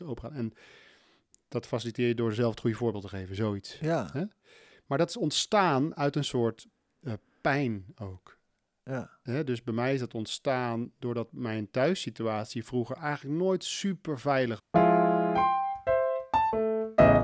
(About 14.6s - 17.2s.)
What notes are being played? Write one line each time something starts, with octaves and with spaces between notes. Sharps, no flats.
F3 G#3 E4 F4
G5 C6
C5 E5
A5
A3
A1 C#3 B3 D#5 E5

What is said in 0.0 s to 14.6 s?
open gaan. En dat faciliteer je door zelf het goede voorbeeld te geven, zoiets. Ja. Maar dat is ontstaan uit een soort eh, pijn ook. Ja. Hè, dus bij mij is dat ontstaan doordat mijn thuissituatie vroeger eigenlijk nooit super veilig